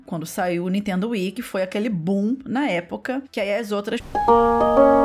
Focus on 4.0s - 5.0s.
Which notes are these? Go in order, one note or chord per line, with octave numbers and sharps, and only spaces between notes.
G#5
A#3
D#5
C#4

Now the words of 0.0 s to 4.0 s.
Quando saiu o Nintendo Wii, que foi aquele boom na época, que aí as outras